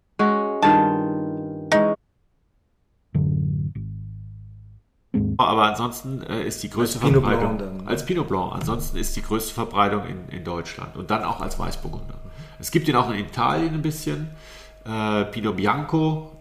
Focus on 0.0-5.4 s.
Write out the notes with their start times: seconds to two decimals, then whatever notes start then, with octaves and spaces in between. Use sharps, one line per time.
0.19 G#3 C#4 F#4
0.62 G2 D#3 F4 A5
1.72 E3 G#3 C#4 D#4
3.14 A1 F#2 D3
3.75 G#1
5.14 D#2 G#2 G#3 C4